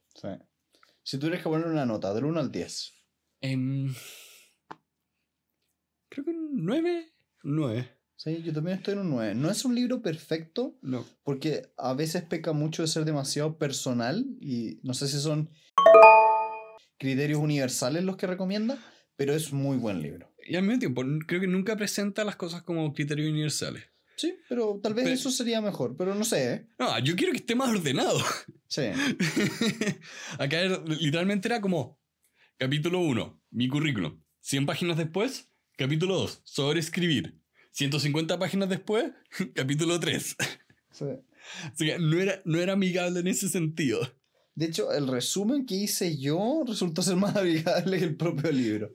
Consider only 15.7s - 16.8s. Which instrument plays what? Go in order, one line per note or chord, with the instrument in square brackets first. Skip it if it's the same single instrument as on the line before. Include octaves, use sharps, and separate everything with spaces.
[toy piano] C#6
E5
A4
A5